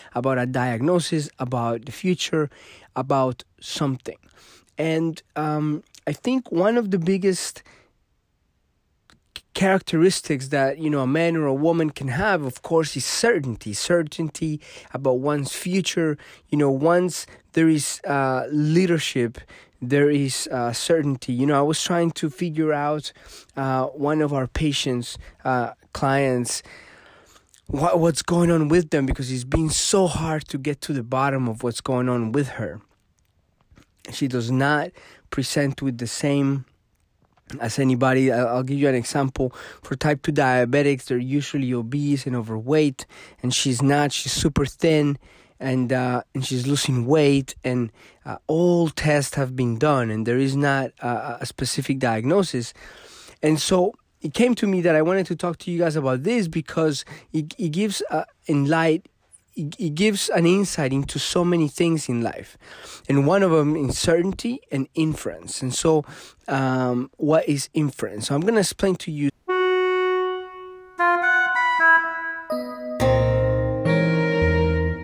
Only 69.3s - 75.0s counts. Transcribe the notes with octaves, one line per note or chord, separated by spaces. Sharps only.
F#4
F4
F#5
B5
E4
B3 D#5
C2 A#2 D#3 C4 A#6
E3 G#3 A#4 C#5
E2